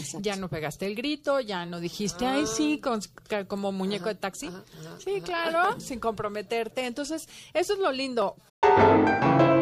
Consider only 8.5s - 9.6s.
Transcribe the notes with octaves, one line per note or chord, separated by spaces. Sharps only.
G4 G#4 F#5 A5 A#5
A1 C4 A4 E5
D#3
G5
C#3 E3
E4 C5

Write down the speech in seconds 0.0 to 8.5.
Ya no pegaste el grito, ya no dijiste, ay, sí, con- ca- como muñeco de taxi. sí, claro, sin comprometerte. Entonces, eso es lo lindo.